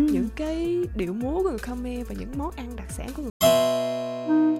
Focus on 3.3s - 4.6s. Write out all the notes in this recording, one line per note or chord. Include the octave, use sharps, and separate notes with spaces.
B2 E5 C6
D#4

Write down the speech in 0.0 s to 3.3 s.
những cái điệu múa của người Khmer và những món ăn đặc sản của người